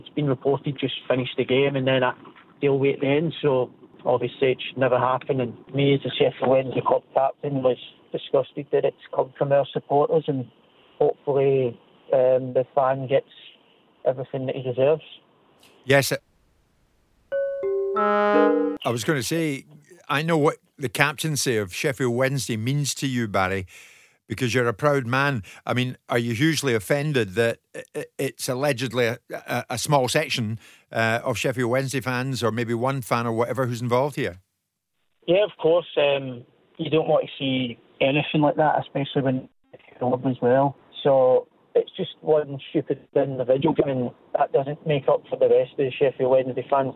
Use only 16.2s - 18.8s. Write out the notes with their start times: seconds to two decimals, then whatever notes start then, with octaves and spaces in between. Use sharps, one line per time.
17.32 C#5
17.63 G4
17.96 G#3 E6
18.34 D4 A#4 B4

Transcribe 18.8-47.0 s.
I was going to say, I know what the captaincy of Sheffield Wednesday means to you, Barry because you're a proud man. I mean, are you hugely offended that it's allegedly a, a, a small section uh, of Sheffield Wednesday fans, or maybe one fan or whatever, who's involved here? Yeah, of course. Um, you don't want to see anything like that, especially when club as well. So it's just one stupid individual, and that doesn't make up for the rest of the Sheffield Wednesday fans.